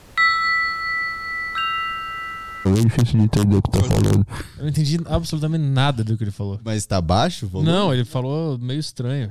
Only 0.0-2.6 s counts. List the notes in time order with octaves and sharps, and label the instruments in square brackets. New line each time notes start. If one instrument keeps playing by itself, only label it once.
[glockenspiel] E6 [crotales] B6
[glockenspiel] E6 G6 F7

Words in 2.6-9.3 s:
bem difícil de entender o que tá falando. Eu não entendi absolutamente nada do que ele falou. Mas tá baixo? volume? Não, ele falou meio estranho.